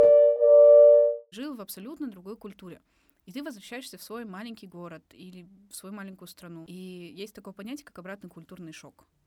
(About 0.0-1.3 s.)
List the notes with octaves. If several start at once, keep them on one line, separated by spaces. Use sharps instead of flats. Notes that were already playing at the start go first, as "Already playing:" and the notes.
Already playing: A#4 D5
A#4 D5